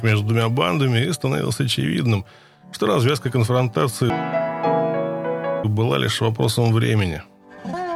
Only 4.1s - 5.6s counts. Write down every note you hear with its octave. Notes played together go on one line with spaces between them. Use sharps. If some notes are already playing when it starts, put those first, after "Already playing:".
Already playing: C#3 E3 A#3 E4 E5 F#5
E5
C#3 E3 A#3 E4 G#5
C#5
B4
C#5